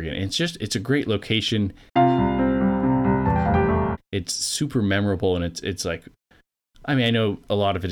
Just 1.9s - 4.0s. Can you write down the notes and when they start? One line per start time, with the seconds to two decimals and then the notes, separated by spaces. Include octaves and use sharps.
1.96 C3 F4 F5
2.18 C2
2.39 C4
2.61 G3
2.83 C3
3.04 C2
3.26 E2 A5
3.36 G5
3.45 F1 F5
3.54 G4 G5
3.69 A3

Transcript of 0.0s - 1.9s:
again. And it's just it's a great location.